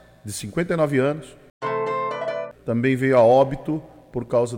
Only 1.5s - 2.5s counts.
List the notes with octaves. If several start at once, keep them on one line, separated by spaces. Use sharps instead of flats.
C3 E3 A3 A4 C5
A4 C5
B4 D5
E5
B4 D5